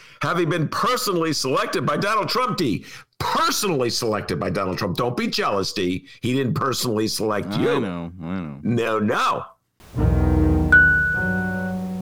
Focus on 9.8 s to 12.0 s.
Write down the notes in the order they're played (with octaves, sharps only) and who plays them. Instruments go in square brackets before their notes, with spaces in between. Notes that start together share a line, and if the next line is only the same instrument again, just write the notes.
[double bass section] B1 E2 D#3
[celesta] F#6
[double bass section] G2 F#3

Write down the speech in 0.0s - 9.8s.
Having been personally selected by Donald Trump, D. Personally selected by Donald Trump. Don't be jealous, D. He didn't personally select you. I know. I know. No, no.